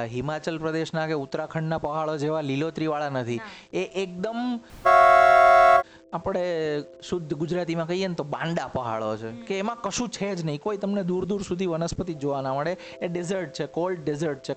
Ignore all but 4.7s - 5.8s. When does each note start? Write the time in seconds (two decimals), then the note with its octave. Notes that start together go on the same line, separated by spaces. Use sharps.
4.85 F#4 C#5 E5 F5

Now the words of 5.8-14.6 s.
આપણે શુદ્ધ ગુજરાતીમાં કહીએ ને તો બાંડા પહાડો છે કે એમાં કશું છે જ નહીં. કોઈ તમને દૂર દૂર સુધી વનસ્પતિ જોવા ના મળે. એ ડેઝર્ટ છે કોલ્ડ ડેઝર્ટ છે.